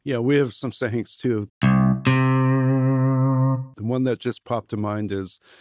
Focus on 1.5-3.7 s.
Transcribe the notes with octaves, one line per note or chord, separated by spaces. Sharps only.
C2
C3